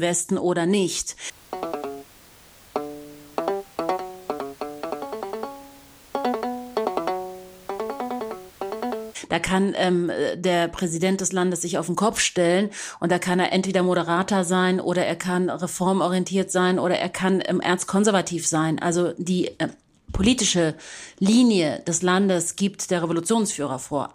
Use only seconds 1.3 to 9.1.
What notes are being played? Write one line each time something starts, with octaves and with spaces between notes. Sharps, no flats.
F#3
E3
D3
C#3
D3
E3
G3
E3
F#3
F#3
D3
C#3
D3
E3
D3
C#4
A3
G3
A3
C#4
C#4
B3
A3
B3
A3
F#3
E3
F#3
G3
A3
C#4
B3
B3
A3
F#3
G3
A3
B3
A3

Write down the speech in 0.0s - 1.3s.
Westen oder nicht.